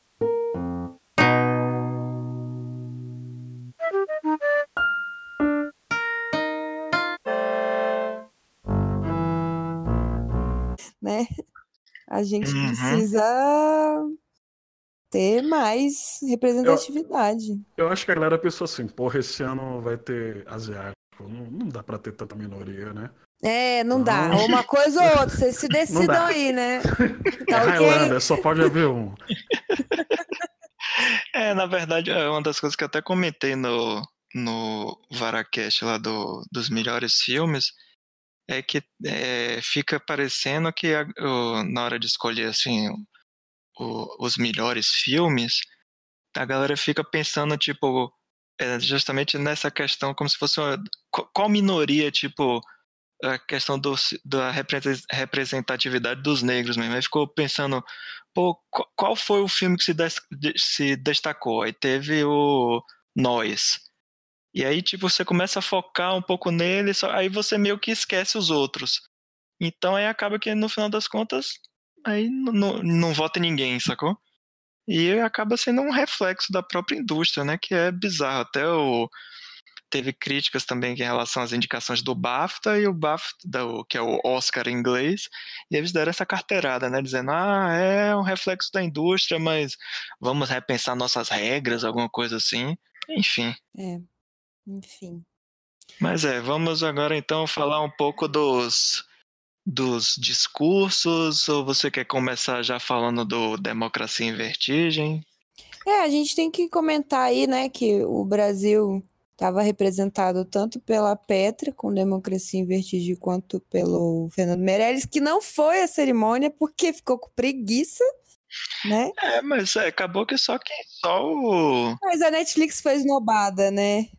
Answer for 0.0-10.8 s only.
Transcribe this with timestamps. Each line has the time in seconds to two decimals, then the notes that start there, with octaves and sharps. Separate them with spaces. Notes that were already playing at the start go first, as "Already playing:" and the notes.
0.21 A#4
0.54 F2
1.18 B2 D#4
3.79 E5
3.92 G4
4.08 D#5
4.23 D#4
4.41 D5
4.77 F6
5.40 D4
5.91 A#4
6.33 D#4
6.93 F4
7.26 G3 A3 C5
8.66 G1
9.03 E3
9.84 A#1
10.29 B1